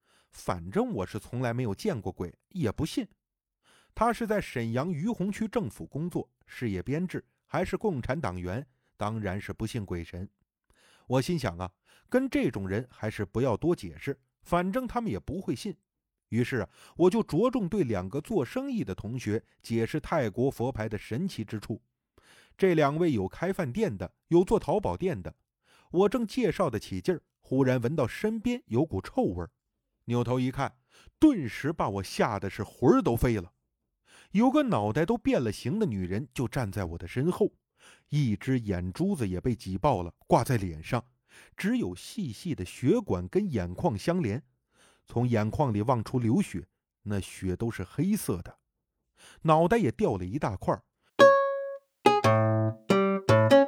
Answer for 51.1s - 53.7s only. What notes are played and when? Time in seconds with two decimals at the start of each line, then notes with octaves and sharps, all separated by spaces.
51.20 C#5
52.06 G#4
52.24 A2
52.90 G3
53.29 A2
53.51 C#4